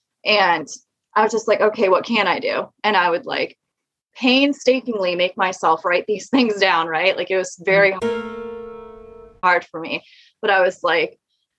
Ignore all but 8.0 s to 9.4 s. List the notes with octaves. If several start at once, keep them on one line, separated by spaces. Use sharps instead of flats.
A3 A#3 A#4